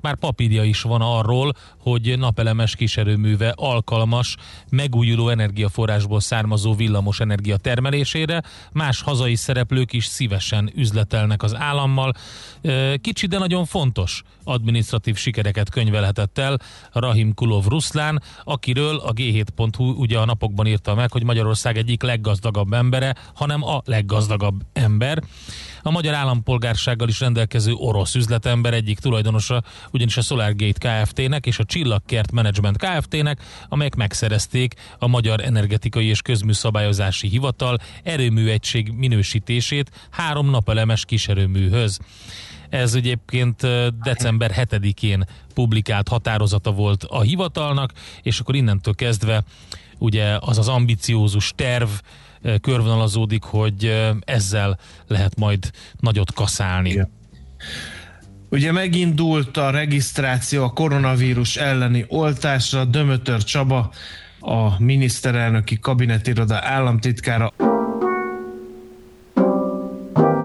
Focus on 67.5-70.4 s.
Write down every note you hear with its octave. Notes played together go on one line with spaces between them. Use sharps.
A3 A#3 C#4 E4 G4
F#4
F#3 G3 C4 C#4 E4
D#3 E3 A#3 C4 G4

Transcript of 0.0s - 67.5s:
már papírja is van arról, hogy napelemes kiserőműve alkalmas megújuló energiaforrásból származó villamos energia termelésére. Más hazai szereplők is szívesen üzletelnek az állammal. Kicsi, de nagyon fontos administratív sikereket könyvelhet könyvelhetett el Rahim Kulov Ruszlán, akiről a G7.hu ugye a napokban írta meg, hogy Magyarország egyik leggazdagabb embere, hanem a leggazdagabb ember. A magyar állampolgársággal is rendelkező orosz üzletember egyik tulajdonosa, ugyanis a SolarGate Kft-nek és a Csillagkert Management Kft-nek, amelyek megszerezték a Magyar Energetikai és Közműszabályozási Hivatal erőműegység minősítését három napelemes kiserőműhöz. Ez egyébként december 7-én publikált határozata volt a hivatalnak, és akkor innentől kezdve ugye az az ambiciózus terv körvonalazódik, hogy ezzel lehet majd nagyot kaszálni. Igen. Ugye megindult a regisztráció a koronavírus elleni oltásra, Dömötör Csaba a miniszterelnöki kabinetiroda államtitkára